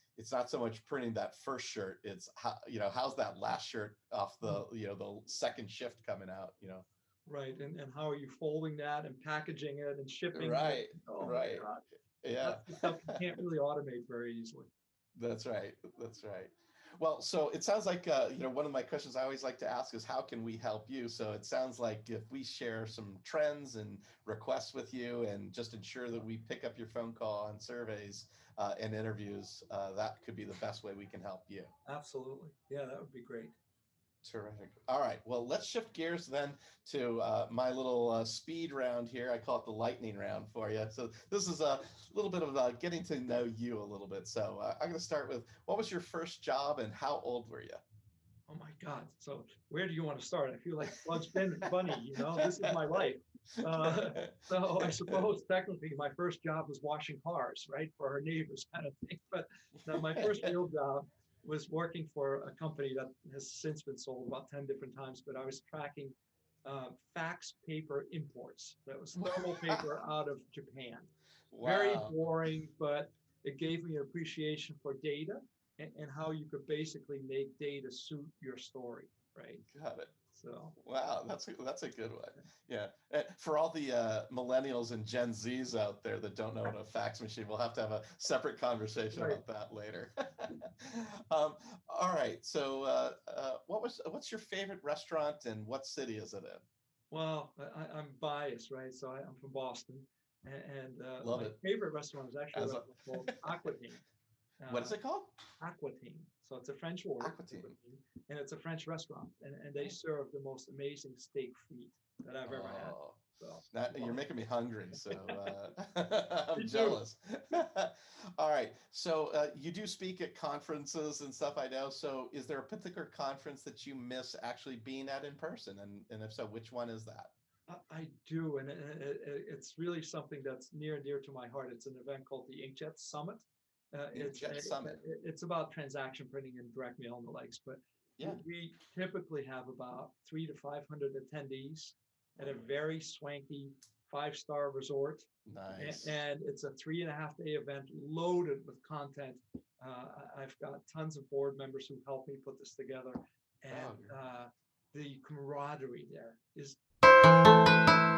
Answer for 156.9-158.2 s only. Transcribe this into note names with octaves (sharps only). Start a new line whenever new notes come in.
E4 C5
E3
A3
B4
E4